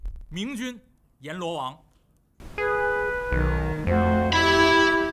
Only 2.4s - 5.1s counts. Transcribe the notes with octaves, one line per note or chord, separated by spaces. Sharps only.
G#4 B4
B1 D#3
F2 A3 F#4 C5
E4 G4 E5 B5 G#6